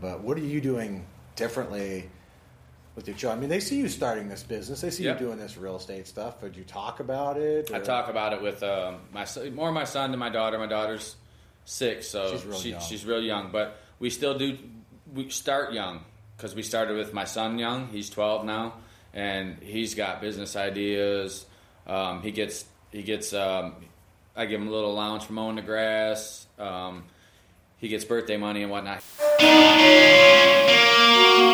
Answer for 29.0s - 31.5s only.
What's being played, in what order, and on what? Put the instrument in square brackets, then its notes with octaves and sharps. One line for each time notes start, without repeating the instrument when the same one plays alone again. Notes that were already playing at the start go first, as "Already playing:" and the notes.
[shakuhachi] D5
[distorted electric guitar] B3 D4 [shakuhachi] D#4
[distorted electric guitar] C#4 F4 [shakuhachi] C#5
[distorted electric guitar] A#3
[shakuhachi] F#4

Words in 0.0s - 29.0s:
But what are you doing differently with your job? I mean, they see you starting this business. They see Yep. you doing this real estate stuff. But you talk about it. I talk about it with um, my more my son than my daughter. My daughter's six, so She's real she, young. she's real young. But we still do we start young because we started with my son young. He's twelve now, and he's got business ideas. Um, he gets he gets. Um, I give him a little allowance for mowing the grass. Um, he gets birthday money and whatnot.